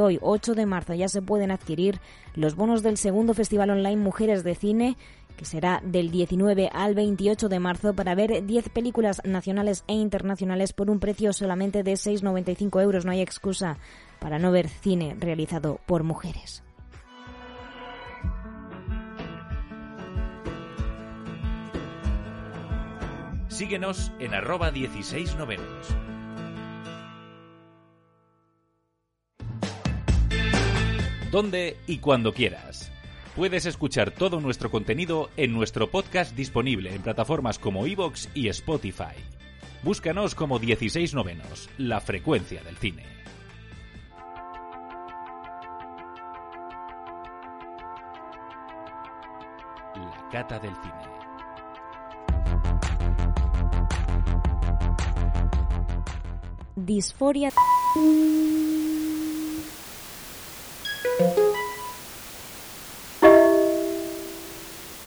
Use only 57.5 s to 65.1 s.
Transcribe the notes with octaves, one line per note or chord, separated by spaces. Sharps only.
B5
D#4
G#6
B4
F3
G#4
B5
E4 G4 D#5 E5